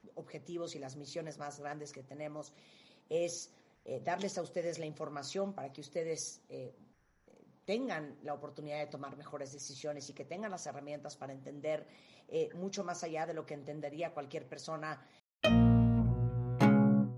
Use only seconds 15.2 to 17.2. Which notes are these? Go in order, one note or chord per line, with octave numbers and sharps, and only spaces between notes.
A#1 A#3 D#5
B2
C#3 G#3 C#4